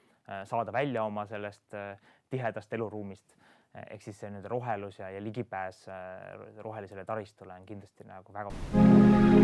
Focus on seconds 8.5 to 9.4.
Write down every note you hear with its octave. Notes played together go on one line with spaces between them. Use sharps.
C3 F3 G#3 G#4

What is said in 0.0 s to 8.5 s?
saada välja oma sellest tihedast eluruumist ehk siis see nii-öelda rohelus ja, ja ligipääs äh, rohelisele taristule on kindlasti nagu väga